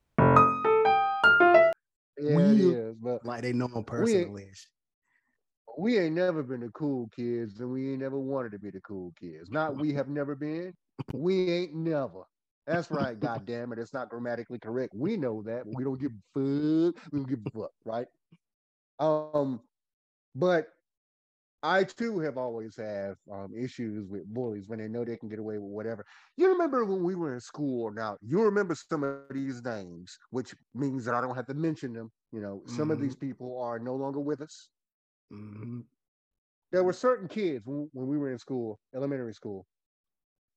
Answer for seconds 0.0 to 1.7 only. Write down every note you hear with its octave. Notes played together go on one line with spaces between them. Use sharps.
F1
D#6
A4
G5
F6
F4
E5